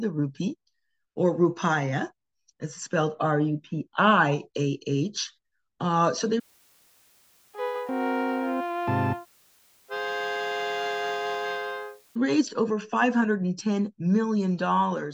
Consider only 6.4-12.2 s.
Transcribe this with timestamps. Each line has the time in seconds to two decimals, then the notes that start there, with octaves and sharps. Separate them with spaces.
7.56 G#4 B4
7.89 C4 F#4 A#4
8.45 F4
8.88 G#2 C3 A5
9.91 G#4 C5 F5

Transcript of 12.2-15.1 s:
raised over $510 million